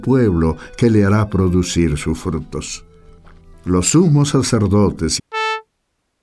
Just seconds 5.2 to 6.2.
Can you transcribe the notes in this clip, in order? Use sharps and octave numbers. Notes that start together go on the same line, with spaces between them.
A4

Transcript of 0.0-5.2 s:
pueblo que le hará producir sus frutos. Los sumos sacerdotes